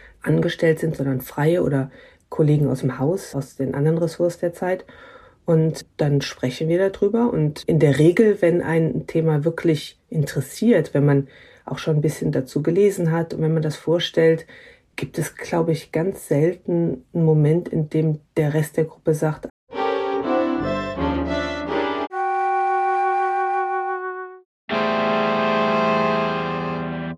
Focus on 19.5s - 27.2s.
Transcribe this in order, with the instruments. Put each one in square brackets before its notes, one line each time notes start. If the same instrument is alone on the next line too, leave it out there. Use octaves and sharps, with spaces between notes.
[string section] C4 C#4 G4 A4 A#4
C4 D4 E4 F#4
G1 C5 E5 A6
D#2 C#3 F3 C#4 D4
F3 C#4 D4 E5
C#4 D4 E4 G4 G#4 A#4
[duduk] F#4 [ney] G5
[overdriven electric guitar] E2 G3 [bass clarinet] A3 [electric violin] G#4 C5